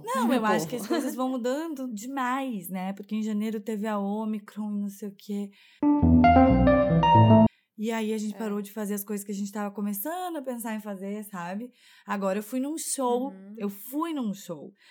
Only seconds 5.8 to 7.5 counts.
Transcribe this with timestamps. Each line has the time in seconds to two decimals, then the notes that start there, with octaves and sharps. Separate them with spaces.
5.83 D4
6.03 E2
6.24 F5
6.36 C4
6.50 B1
6.67 D5
6.90 E3
7.03 A#5
7.15 A2
7.30 A3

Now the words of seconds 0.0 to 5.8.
Não, eu povo. acho que as coisas vão mudando demais, né? Porque em janeiro teve a Omicron e não sei o quê.